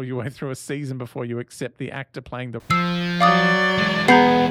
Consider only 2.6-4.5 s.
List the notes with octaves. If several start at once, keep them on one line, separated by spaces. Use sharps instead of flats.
F3 E6 C7
F#3 D5 F5 D6 D#6
E3 G#3
B3 G#4 A#5 G6 C7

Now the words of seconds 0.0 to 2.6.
your way through a season before you accept the actor playing the